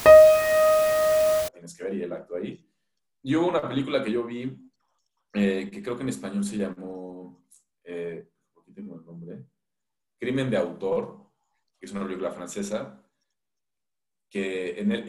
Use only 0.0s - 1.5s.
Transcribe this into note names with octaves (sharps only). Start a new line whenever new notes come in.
D#5